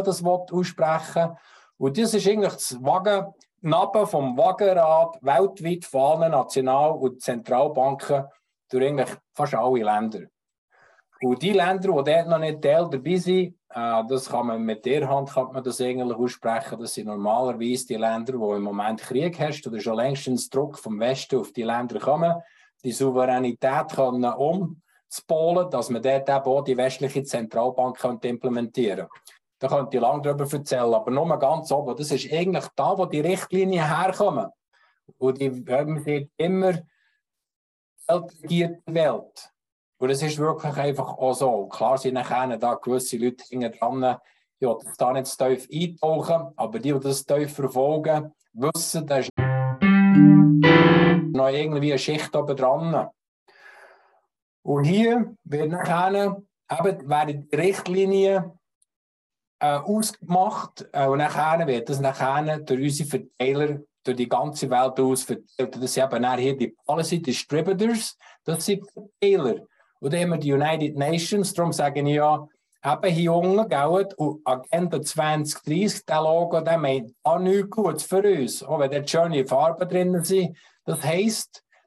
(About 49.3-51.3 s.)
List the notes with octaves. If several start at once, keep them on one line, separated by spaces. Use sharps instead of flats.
C3
G3
D#3 D4
F3 E4 G4 B4